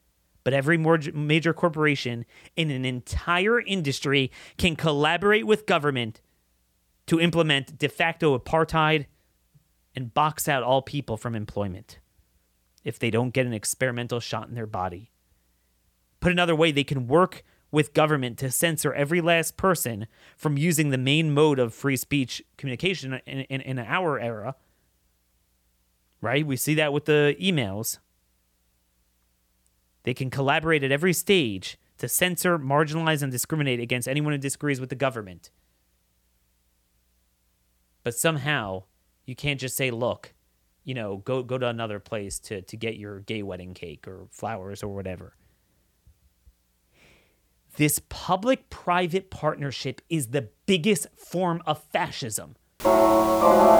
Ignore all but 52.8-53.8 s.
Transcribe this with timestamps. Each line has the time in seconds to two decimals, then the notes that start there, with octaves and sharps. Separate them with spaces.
52.85 A2 F#3 A3 C#5
53.41 A2 F3 G#3 D5
53.51 F#4
53.60 A3